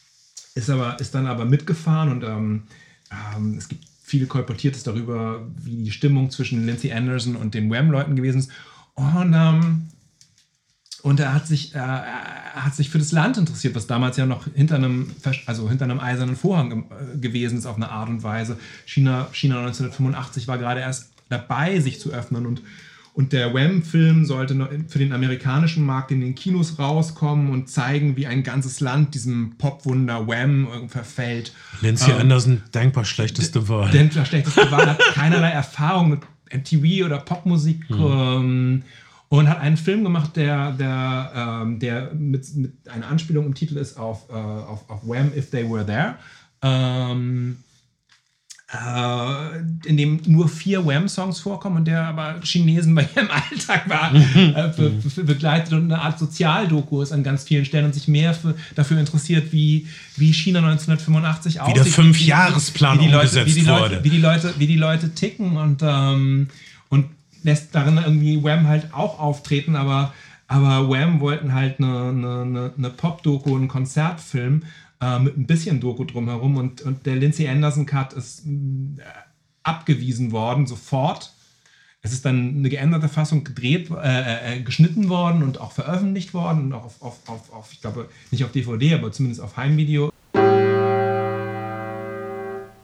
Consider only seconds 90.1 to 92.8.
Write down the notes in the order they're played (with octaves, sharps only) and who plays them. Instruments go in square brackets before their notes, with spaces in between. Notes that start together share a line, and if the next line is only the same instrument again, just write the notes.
[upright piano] A2 G3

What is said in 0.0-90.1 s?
ist, aber, ist dann aber mitgefahren und ähm, ähm, es gibt viele Kolportiertes darüber, wie die Stimmung zwischen Lindsay Anderson und den Wham-Leuten gewesen ist. Und, ähm, und er hat, sich, äh, er hat sich für das Land interessiert, was damals ja noch hinter einem, also hinter einem eisernen Vorhang äh, gewesen ist auf eine Art und Weise. China, China 1985 war gerade erst dabei, sich zu öffnen und und der Wham-Film sollte noch für den amerikanischen Markt in den Kinos rauskommen und zeigen, wie ein ganzes Land diesem Popwunder Wham verfällt. Lindsay ähm, Anderson, denkbar schlechteste Wahl. Denn der schlechteste Wahl hat keinerlei Erfahrung mit MTV oder Popmusik ähm, und hat einen Film gemacht, der, der, ähm, der mit, mit einer Anspielung im Titel ist auf, äh, auf, auf Wham! If They Were There. Ähm, äh, in dem nur vier Wham-Songs vorkommen und der aber Chinesen bei ihrem Alltag war, äh, be be begleitet und eine Art Sozialdoku ist an ganz vielen Stellen und sich mehr für, dafür interessiert, wie, wie China 1985 aussieht. der wie- Fünfjahresplan die Leute, umgesetzt wie Leute, wurde. Wie die Leute, wie die Leute ticken und, ähm, und lässt darin irgendwie Wham halt auch auftreten, aber, aber Wham wollten halt eine, eine, eine Pop-Doku, einen Konzertfilm äh, mit ein bisschen Doku drumherum und, und der Lindsay Anderson Cut ist mh, abgewiesen worden, sofort. Es ist dann eine geänderte Fassung gedreht, äh, äh, geschnitten worden und auch veröffentlicht worden und auch auf, auf, auf, auf, ich glaube, nicht auf DVD, aber zumindest auf Heimvideo